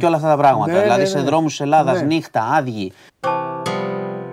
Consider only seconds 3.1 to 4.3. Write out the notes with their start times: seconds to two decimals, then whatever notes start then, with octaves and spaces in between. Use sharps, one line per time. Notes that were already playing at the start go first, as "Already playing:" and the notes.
3.24 C3 E3 C5 G5 A5 C#6 D6
3.66 C3 F3 G3 B3 D#6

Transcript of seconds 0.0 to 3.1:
και όλα αυτά τα πράγματα. Ναι, δηλαδή ναι, σε ναι. δρόμους της Ελλάδας Ναι. νύχτα, άδειοι,